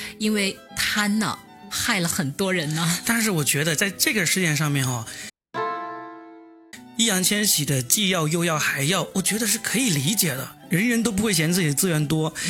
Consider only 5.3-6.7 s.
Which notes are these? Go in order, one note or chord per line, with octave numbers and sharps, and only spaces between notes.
E4 F4 A4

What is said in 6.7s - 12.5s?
易烊千玺的既要又要还要，我觉得是可以理解的。人人都不会嫌自己的资源多，